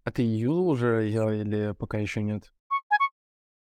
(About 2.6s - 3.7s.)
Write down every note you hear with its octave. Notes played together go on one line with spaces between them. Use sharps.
C#6
G#5
C#6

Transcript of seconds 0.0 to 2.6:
А ты юзал уже или пока еще нет?